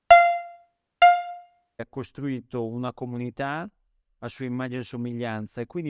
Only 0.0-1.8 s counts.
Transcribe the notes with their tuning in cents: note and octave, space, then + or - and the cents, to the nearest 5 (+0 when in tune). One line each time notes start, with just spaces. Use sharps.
F5 -15
F5 +15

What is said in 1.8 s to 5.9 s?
ha costruito una comunità a sua immagine e somiglianza e quindi